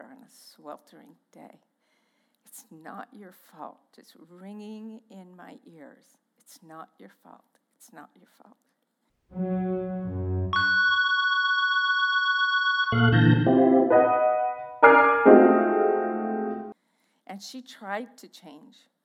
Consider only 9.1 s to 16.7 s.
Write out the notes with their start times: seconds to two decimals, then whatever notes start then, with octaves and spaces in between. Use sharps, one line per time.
9.32 F#3
10.06 F#2
10.53 C#6 F#6
12.92 A#2 A4 F5 F#6
13.12 A#2 D3 E3 A5 G6 A#6
13.46 C4 E4 F4 G4
13.90 B4 D#5 F#5
14.82 A#4 D5 G#5 D6 F6 C7
15.25 G#3 A3 C4 D#4 F4 F#4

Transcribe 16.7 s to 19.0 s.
And she tried to change.